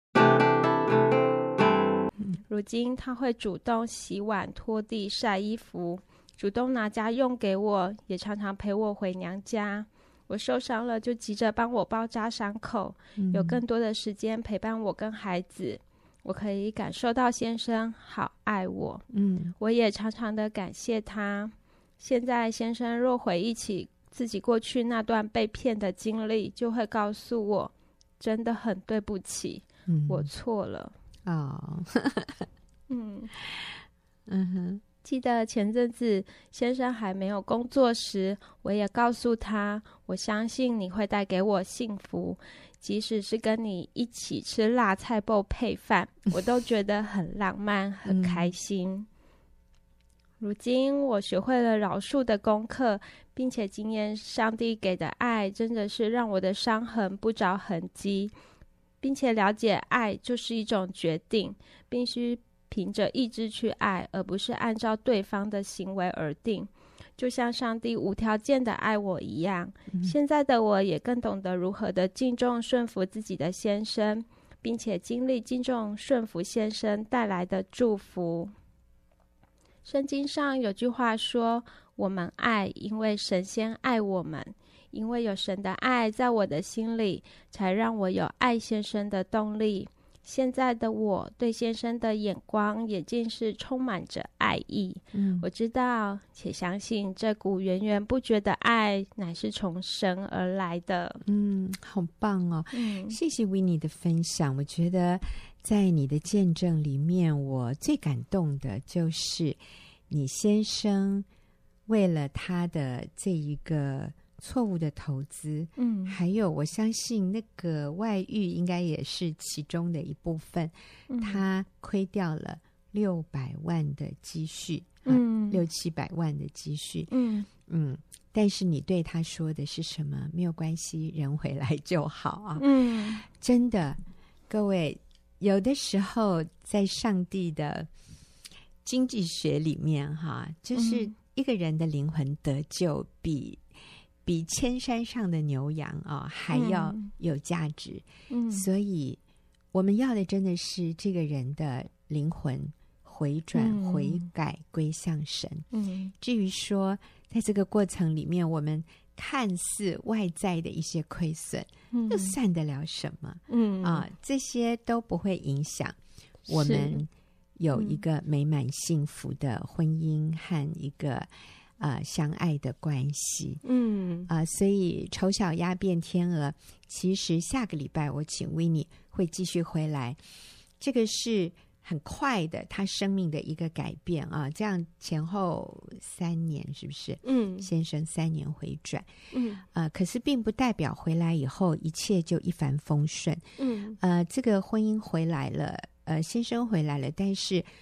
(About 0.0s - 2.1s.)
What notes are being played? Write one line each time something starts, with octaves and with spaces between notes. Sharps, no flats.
C3 E3 A3 D4 G4
D4 G4
E4 A4
C3 E3 A3
C4
G2 E3 A3 C4 E4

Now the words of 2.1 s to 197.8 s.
嗯、如今他会主动洗碗、拖地、晒衣服，主动拿家用给我，也常常陪我回娘家。我受伤了，就急着帮我包扎伤口，嗯、有更多的时间陪伴我跟孩子。我可以感受到先生好爱我。嗯，我也常常的感谢他。现在先生若回忆起，自己过去那段被骗的经历，就会告诉我，真的很对不起，嗯、我错了。哦，嗯嗯哼，记得前阵子先生还没有工作时，我也告诉他，我相信你会带给我幸福，即使是跟你一起吃辣菜包配饭， 我都觉得很浪漫，很开心。嗯如今我学会了饶恕的功课，并且经验上帝给的爱，真的是让我的伤痕不着痕迹，并且了解爱就是一种决定，必须凭着意志去爱，而不是按照对方的行为而定。就像上帝无条件的爱我一样，嗯、现在的我也更懂得如何的敬重顺服自己的先生，并且经历敬重顺服先生带来的祝福。圣经上有句话说：“我们爱，因为神先爱我们。因为有神的爱在我的心里，才让我有爱先生的动力。现在的我对先生的眼光也尽是充满着爱意。嗯，我知道且相信这股源源不绝的爱乃是从神而来的。嗯，好棒哦！嗯，谢谢 Winnie 的分享。我觉得。在你的见证里面，我最感动的就是你先生为了他的这一个错误的投资，嗯，还有我相信那个外遇应该也是其中的一部分，嗯，他亏掉了六百万的积蓄，嗯，六七百万的积蓄，嗯。嗯，但是你对他说的是什么？没有关系，人回来就好啊，嗯，真的，各位。有的时候，在上帝的经济学里面，哈，就是一个人的灵魂得救比，比比千山上的牛羊啊、哦、还要有价值。嗯，所以我们要的真的是这个人的灵魂回转、悔改、归向神。嗯，至于说，在这个过程里面，我们。看似外在的一些亏损，嗯，又算得了什么？嗯啊，这些都不会影响我们有一个美满幸福的婚姻和一个啊、呃、相爱的关系。嗯啊，所以丑小鸭变天鹅，其实下个礼拜我请 Winnie 会继续回来。这个是很快的，他生命的一个改变啊，这样前后三年是不是？嗯，先生三年回转，嗯，呃，可是并不代表回来以后一切就一帆风顺，嗯，呃，这个婚姻回来了，呃，先生回来了，但是